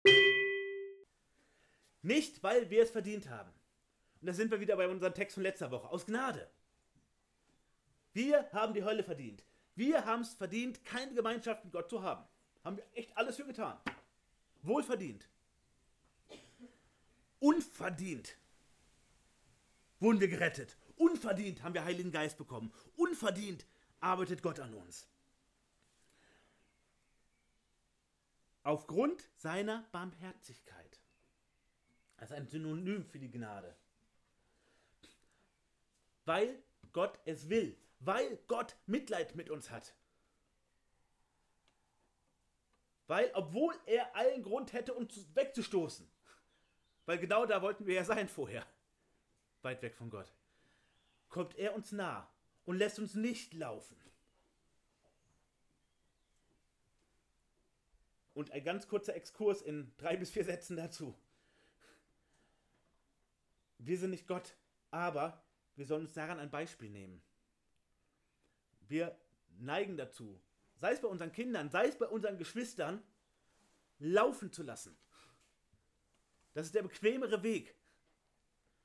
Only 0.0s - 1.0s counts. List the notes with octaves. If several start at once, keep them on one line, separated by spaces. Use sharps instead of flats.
G4 B6 D#7 G7